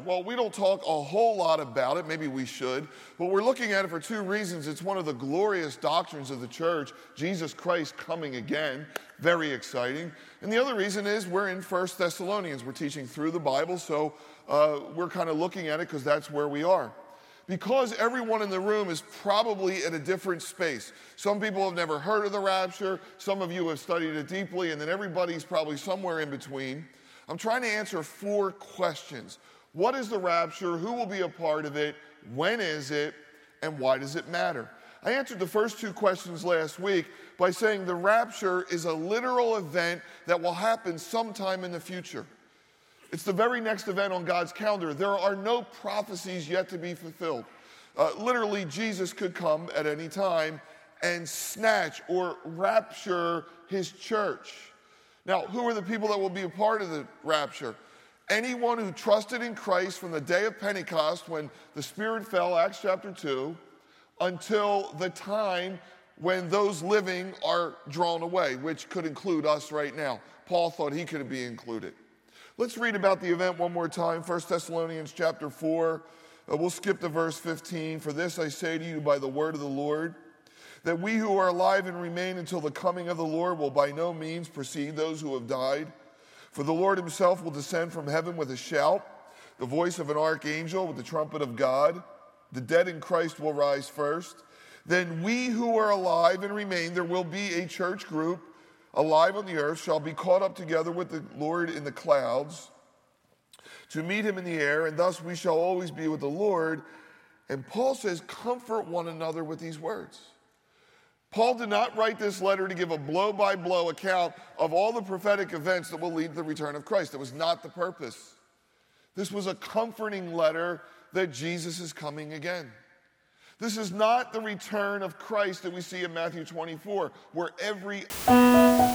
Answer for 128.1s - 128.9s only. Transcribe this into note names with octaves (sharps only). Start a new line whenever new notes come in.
B3 F#5
E5
F#5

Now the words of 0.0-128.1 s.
Well, we don't talk a whole lot about it. Maybe we should. But we're looking at it for two reasons. It's one of the glorious doctrines of the church, Jesus Christ coming again. Very exciting. And the other reason is we're in First Thessalonians. We're teaching through the Bible, so uh, we're kind of looking at it because that's where we are because everyone in the room is probably at a different space. Some people have never heard of the rapture, some of you have studied it deeply, and then everybody's probably somewhere in between. I'm trying to answer four questions What is the rapture? Who will be a part of it? When is it? And why does it matter? I answered the first two questions last week by saying the rapture is a literal event that will happen sometime in the future. It's the very next event on God's calendar. There are no prophecies yet to be fulfilled. Uh, literally, Jesus could come at any time and snatch or rapture his church. Now, who are the people that will be a part of the rapture? Anyone who trusted in Christ from the day of Pentecost when the Spirit fell, Acts chapter 2, until the time when those living are drawn away, which could include us right now. Paul thought he could be included. Let's read about the event one more time. 1 Thessalonians chapter 4. Uh, we'll skip to verse 15. For this I say to you by the word of the Lord that we who are alive and remain until the coming of the Lord will by no means precede those who have died. For the Lord himself will descend from heaven with a shout, the voice of an archangel, with the trumpet of God. The dead in Christ will rise first. Then we who are alive and remain, there will be a church group alive on the earth, shall be caught up together with the Lord in the clouds to meet him in the air, and thus we shall always be with the Lord. And Paul says, Comfort one another with these words. Paul did not write this letter to give a blow by blow account of all the prophetic events that will lead to the return of Christ. That was not the purpose. This was a comforting letter that Jesus is coming again. This is not the return of Christ that we see in Matthew 24, where every